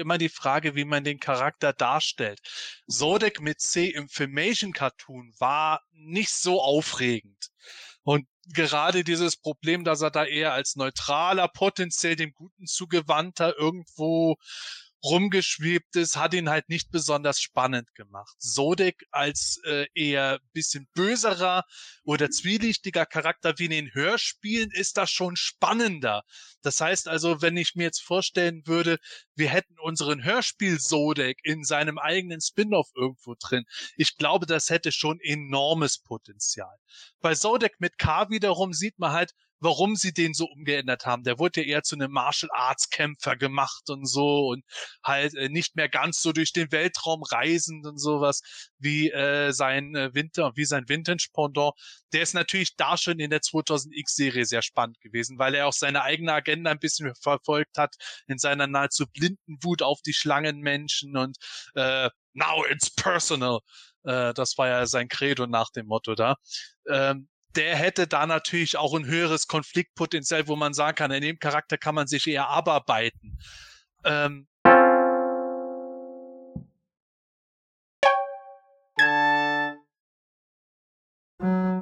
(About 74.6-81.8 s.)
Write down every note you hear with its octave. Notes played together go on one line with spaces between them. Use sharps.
C4 C#4 F4 A4
C#5 G5
D3 A4 A5 G#6
F#3